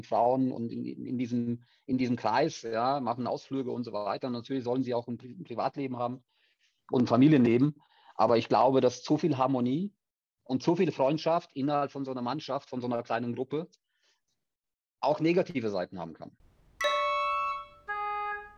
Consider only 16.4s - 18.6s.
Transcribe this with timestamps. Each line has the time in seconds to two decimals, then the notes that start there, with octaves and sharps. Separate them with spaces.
16.81 D5 C#6 E6 B6
17.88 G#4